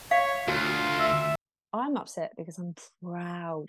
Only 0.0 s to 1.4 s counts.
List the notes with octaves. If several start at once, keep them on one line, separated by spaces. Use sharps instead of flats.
C#5 F5
D2 F4 F#4
E5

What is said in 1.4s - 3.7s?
I'm upset because I'm proud.